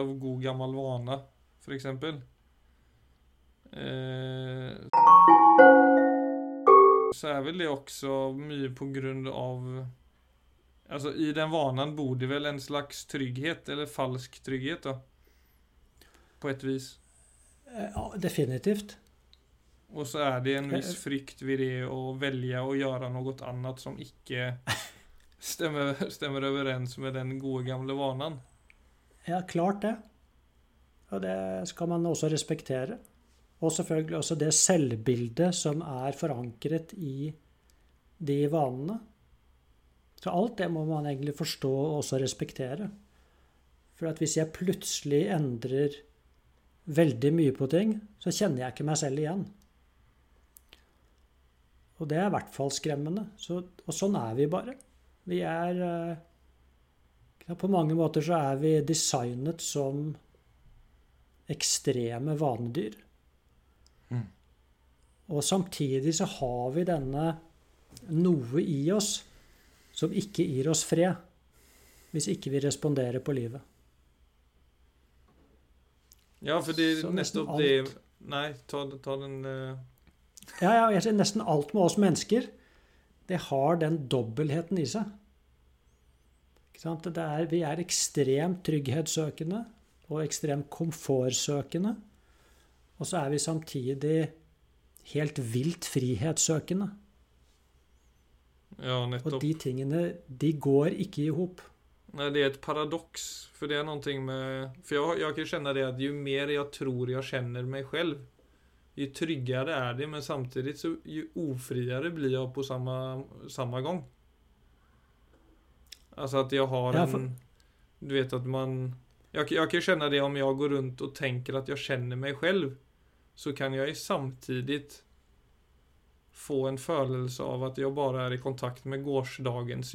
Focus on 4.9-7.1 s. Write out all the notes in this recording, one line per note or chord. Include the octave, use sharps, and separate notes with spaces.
A5 A#5
C#6
E4 G#5
C#4 C5 F#5
E5
G4 A4 G5 D6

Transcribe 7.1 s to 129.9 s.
så er vel det også mye på grunn av Altså, i den vanen bor det vel en slags trygghet, eller falsk trygghet, da. På et vis. Eh, Ja, definitivt. Og så er det en viss frykt ved det å velge å gjøre noe annet som ikke stemmer, stemmer overens med den gode, gamle vanen. Ja, klart det. Og det skal man også respektere. Og selvfølgelig også det selvbildet som er forankret i de vanene. Så alt det må man egentlig forstå og også respektere. For at hvis jeg plutselig endrer veldig mye på ting, så kjenner jeg ikke meg selv igjen. Og det er i hvert fall skremmende. Så, og sånn er vi bare. Vi er eh, ja, På mange måter så er vi designet som ekstreme vanedyr. Mm. Og samtidig så har vi denne noe i oss som ikke gir oss fred, hvis ikke vi responderer på livet. Ja, for det er nettopp det Nei, ta, ta den uh... Ja, ja, jeg sier nesten alt med oss mennesker, det har den dobbeltheten i seg. Ikke sant? Det er, vi er ekstremt trygghetssøkende og ekstremt komfortsøkende. Og så er vi samtidig helt vilt frihetssøkende. Ja, Og de tingene, de går ikke i hop. Nei, det er et paradoks. For det er noe med... For jeg, jeg kan kjenne det at jo mer jeg tror jeg kjenner meg själv, ju tryggare är det, men samtidigt så ju ofriare blir jag på samma, samma gång. Alltså att jag har Ja, en... Du vet att man... Jag, jag kan känna det om jag går runt och tänker att jag känner mig själv. Så kan jag ju samtidigt få en følelse av at jeg bare er i kontakt med gårsdagens